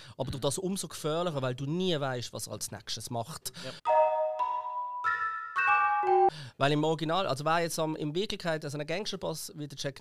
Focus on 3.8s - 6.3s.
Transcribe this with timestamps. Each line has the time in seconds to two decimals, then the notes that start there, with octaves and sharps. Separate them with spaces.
3.85 D#5 F#5 A#5 D#6
4.39 B5
5.04 E6 F6 A6 A#6
5.56 C#6 D#6 F#6 G6 A#6 E7
5.67 G#5 D6
6.03 F#4 G5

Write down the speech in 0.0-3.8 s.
Aber durch das umso gefährlicher, weil du nie weißt, was er als nächstes macht.